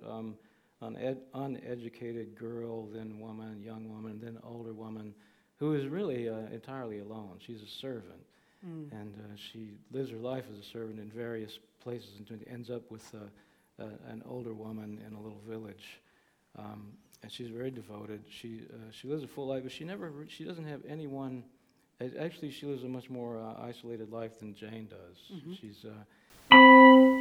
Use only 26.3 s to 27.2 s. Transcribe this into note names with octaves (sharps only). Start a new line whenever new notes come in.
C4 B5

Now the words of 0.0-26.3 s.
um, an ed- uneducated girl, then woman, young woman, then older woman, who is really uh, entirely alone. She's a servant, Mm. and uh, she lives her life as a servant in various places it ends up with uh, uh, an older woman in a little village. Um, and she's very devoted. She, uh, she lives a full life, but she never, she doesn't have anyone. Actually, she lives a much more uh, isolated life than Jane does. Mhm. She's, uh,